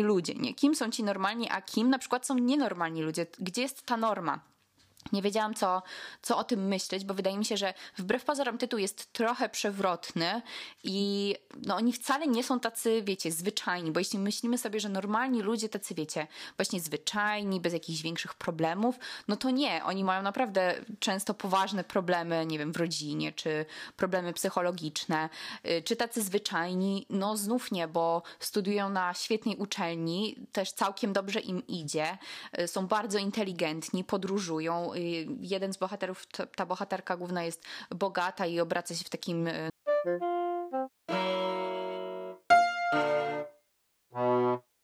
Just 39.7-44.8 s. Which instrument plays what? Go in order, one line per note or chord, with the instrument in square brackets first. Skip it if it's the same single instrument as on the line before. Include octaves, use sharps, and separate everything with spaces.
[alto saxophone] D5
F3
F4
C4
[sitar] F#3 A#3 E4
[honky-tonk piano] F5
[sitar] A#2 D3
[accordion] B2